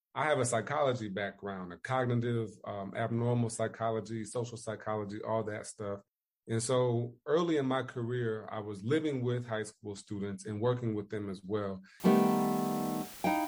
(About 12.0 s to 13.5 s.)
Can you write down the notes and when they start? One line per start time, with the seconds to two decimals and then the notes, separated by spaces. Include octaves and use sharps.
12.04 D#3 G3 A3 B3 D#4 G4
13.24 D#4 E4 D#5 F5 G5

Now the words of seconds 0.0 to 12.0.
I have a psychology background, a cognitive, um, abnormal psychology, social psychology, all that stuff. And so early in my career, I was living with high school students and working with them as well.